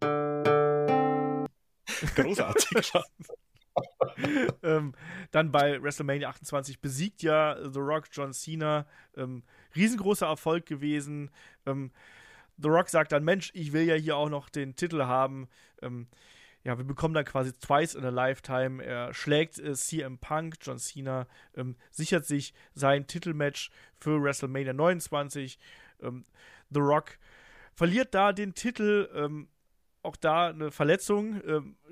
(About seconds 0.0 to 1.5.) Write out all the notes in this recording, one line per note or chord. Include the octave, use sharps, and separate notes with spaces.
D3
D3
C4